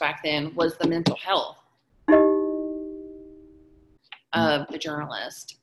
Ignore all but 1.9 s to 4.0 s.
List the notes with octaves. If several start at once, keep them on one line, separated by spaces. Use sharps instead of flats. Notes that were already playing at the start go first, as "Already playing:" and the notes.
D#4 E4 G4 D#5